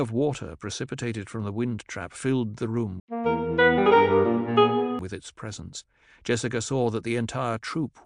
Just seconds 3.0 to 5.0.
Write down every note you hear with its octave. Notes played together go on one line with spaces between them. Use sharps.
A#3
E2 A#4
E2
B3 B4
G3
G#4
G2 A#4
G2
A#2
A#2
B3 G#4
B3